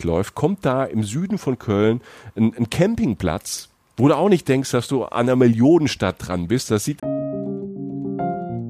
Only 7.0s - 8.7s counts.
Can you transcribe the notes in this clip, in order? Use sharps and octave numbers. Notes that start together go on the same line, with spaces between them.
C#3 D#5
C#3
G3
G3
G3
C#3
C#3
G3
F3 F5
F3
A#2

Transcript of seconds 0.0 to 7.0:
läuft, kommt da im Süden von Köln ein, ein Campingplatz, wo du auch nicht denkst, dass du an einer Millionenstadt dran bist. Das sieht